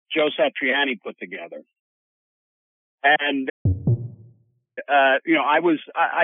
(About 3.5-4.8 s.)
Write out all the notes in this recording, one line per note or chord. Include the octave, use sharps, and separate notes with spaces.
F#2
A#2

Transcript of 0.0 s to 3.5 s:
Joe Satriani put together, and